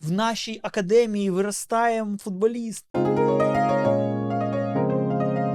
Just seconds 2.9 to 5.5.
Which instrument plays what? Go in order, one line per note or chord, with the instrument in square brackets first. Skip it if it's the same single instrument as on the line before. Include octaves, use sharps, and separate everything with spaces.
[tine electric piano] C#3 G#3 C4 D#4 [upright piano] F4
[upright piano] G#4
A#4
C#5
D#5
F5
C#5
[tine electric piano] A#2 G#3 C#4 [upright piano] C#5
[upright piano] F5
D#5
C#5
[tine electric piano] C#3 F3 G#3 C4 [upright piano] A#4
[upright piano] C5
F5
D#5
F5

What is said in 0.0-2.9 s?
в нашій академії виростає футболіст.